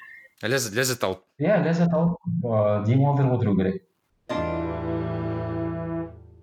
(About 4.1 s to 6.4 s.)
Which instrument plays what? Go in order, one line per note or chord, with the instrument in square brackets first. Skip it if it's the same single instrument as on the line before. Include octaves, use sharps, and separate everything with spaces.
[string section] E2 A2 G3 [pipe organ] E3 [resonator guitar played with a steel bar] D4 F4 D#5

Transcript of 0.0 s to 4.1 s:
Ләззат ләззат алып. Иә ләззат алып ыыы демалдырып отыру керек.